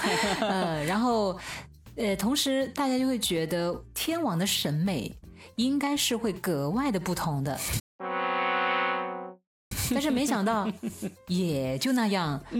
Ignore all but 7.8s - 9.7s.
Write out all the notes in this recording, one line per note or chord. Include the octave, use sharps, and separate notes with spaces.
F#3 B3 C4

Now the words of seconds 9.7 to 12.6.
但是没想到也就那样，